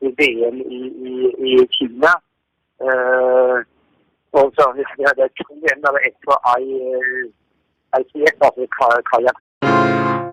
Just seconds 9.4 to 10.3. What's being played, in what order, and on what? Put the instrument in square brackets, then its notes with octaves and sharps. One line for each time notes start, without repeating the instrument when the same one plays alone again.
[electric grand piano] A2 C#3 [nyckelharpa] F4 C5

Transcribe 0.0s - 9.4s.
i VM i, i, i Kina. Uh, og så vi hadde to ett fra ICF, altså Kayak